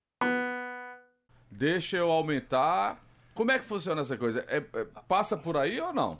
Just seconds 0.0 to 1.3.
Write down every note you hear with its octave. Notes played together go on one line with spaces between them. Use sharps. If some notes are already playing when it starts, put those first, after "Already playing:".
B3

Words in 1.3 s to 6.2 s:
deixa eu aumentar. Como é que funciona essa coisa? É- é- passa por aí ou não?